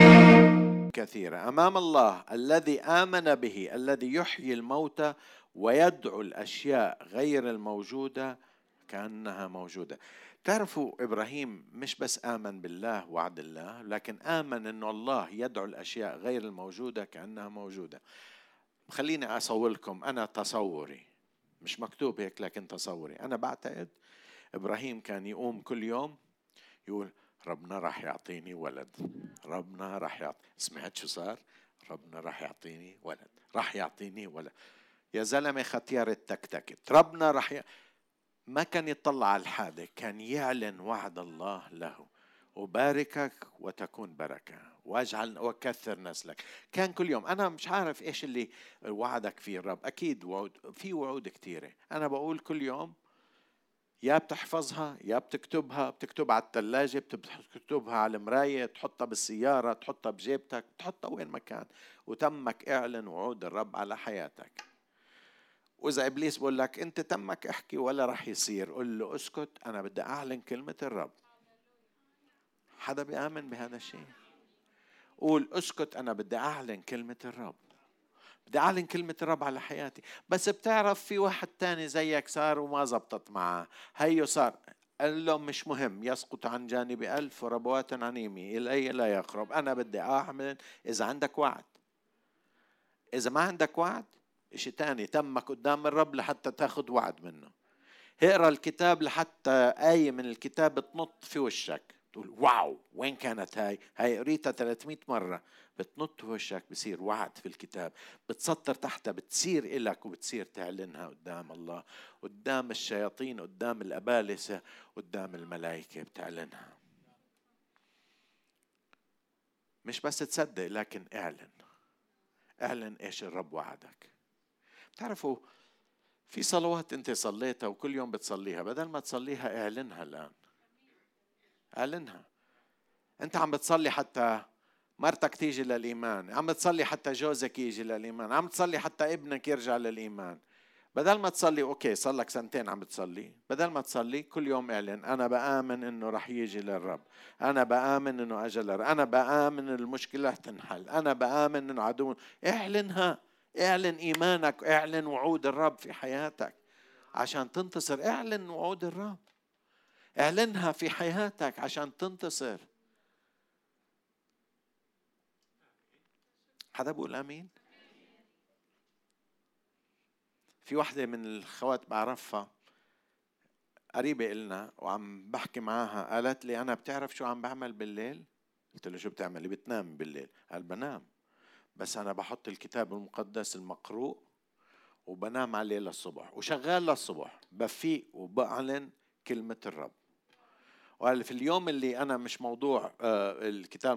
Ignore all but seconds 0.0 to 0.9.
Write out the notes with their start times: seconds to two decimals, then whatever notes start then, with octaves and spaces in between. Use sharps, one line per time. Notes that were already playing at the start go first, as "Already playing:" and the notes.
Already playing: F3 A#3 D#4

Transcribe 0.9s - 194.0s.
كثيرة. أمام الله الذي آمن به الذي يحيي الموتى ويدعو الأشياء غير الموجودة كأنها موجودة. تعرفوا إبراهيم مش بس آمن بالله وعد الله لكن آمن إنه الله يدعو الأشياء غير الموجودة كأنها موجودة. خليني اصور لكم أنا تصوري مش مكتوب هيك لكن تصوري. أنا بعتقد إبراهيم كان يقوم كل يوم يقول ربنا راح يعطيني ولد ربنا راح يعطي سمعت شو صار؟ ربنا راح يعطيني ولد راح يعطيني ولد. يا زلمة ختيار تكتكت ربنا راح ي... ما كان يطلع على الحادة كان يعلن وعد الله له. أباركك وتكون بركة. واجعل وكثر نسلك كان كل يوم. أنا مش عارف إيش اللي وعدك فيه الرب. أكيد وعود في وعود كثيرة أنا بقول كل يوم يا بتحفظها يا بتكتبها. بتكتبها على الثلاجة بتكتبها على المراية. تحطها بالسيارة تحطها بجيبتك تحطها وين ما كان. وتمك إعلن وعود الرب على حياتك. وإذا إبليس بقول لك أنت تمك أحكي ولا رح يصير قل له أسكت أنا بدي أعلن كلمة الرب. حدا بيآمن بهذا الشيء؟ قول أسكت أنا بدي أعلن كلمة الرب. بدي أعلن كلمة الرب على حياتي. بس بتعرف في واحد تاني زيك صار وما زبطت معاه هيو صار. قال له مش مهم يسقط عن جانبي ألف وربوات عن يمي إلي لا يقرب. أنا بدي أعمل إذا عندك وعد. إذا ما عندك وعد إشي تاني تمك قدام الرب لحتى تاخد وعد منه. اقرأ الكتاب لحتى آية من الكتاب تنط في وشك. تقول واو وين كانت هاي؟ هاي قريتها 300 مرة. بتنط في وشك بصير وعد في الكتاب. بتسطر تحتها بتصير إلك وبتصير تعلنها قدام الله قدام الشياطين قدام الأبالسة قدام الملائكة بتعلنها. مش بس تصدق لكن اعلن. اعلن إيش الرب وعدك. بتعرفوا في صلوات انت صليتها وكل يوم بتصليها بدل ما تصليها اعلنها الآن. اعلنها. انت عم بتصلي حتى مرتك تيجي للإيمان عم تصلي حتى جوزك يجي للإيمان عم تصلي حتى ابنك يرجع للإيمان. بدل ما تصلي أوكي صار لك سنتين عم بتصلي. بدل ما تصلي كل يوم اعلن أنا بآمن إنه رح يجي للرب. أنا بآمن إنه أجل أنا بآمن المشكلة رح تنحل. أنا بآمن إنه عدو. اعلنها. اعلن إيمانك اعلن وعود الرب في حياتك عشان تنتصر اعلن وعود الرب اعلنها في حياتك عشان تنتصر حدا بيقول آمين في وحدة من الخوات بعرفها قريبة إلنا وعم بحكي معاها قالت لي أنا بتعرف شو عم بعمل بالليل؟ قلت له شو بتعملي؟ بتنام بالليل؟ قال بنام بس أنا بحط الكتاب المقدس المقروء وبنام عليه للصبح وشغال للصبح بفيق وبعلن كلمة الرب. وقال في اليوم اللي أنا مش موضوع آه، الكتاب